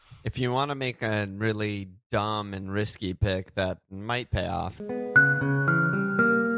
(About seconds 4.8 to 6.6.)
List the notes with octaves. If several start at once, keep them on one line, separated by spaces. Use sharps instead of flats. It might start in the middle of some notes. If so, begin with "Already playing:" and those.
Already playing: G#3
B3
C#3 F#6
C#3
E3 F6
G3
A#3 F6